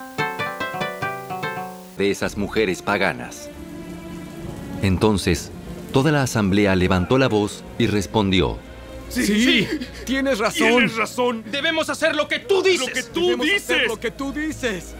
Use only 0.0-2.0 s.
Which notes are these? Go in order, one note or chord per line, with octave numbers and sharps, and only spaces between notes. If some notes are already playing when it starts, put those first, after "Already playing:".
Already playing: C4
F#3 A4 C5
B4 D5
C4
C5 E5
F#3
B4 D5
C3 G4 B4
F#3
A4 C5
F#3